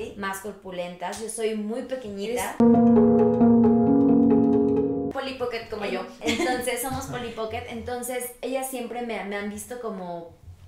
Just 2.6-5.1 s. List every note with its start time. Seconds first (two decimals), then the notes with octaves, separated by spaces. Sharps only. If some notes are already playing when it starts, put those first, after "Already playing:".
Already playing: A#3 B4
2.74 A#3
2.96 G#4
3.19 G#4
3.40 A#3
3.63 G#4
3.87 C#4
4.08 A#3
4.30 G#4
4.53 G#4
4.76 G#4